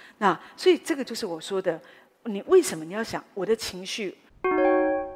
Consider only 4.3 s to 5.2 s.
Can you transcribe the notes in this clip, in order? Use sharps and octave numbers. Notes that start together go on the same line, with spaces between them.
F#4
D#4
C#5
G5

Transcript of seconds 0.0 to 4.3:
那所以这个就是我说的。你为什么你要想我的情绪？